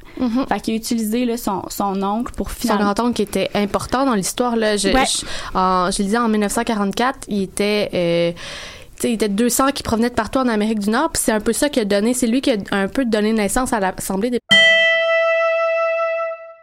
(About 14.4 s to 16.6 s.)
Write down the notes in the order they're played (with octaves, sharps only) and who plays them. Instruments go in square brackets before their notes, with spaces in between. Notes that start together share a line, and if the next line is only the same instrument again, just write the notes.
[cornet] E5 [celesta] B6 G7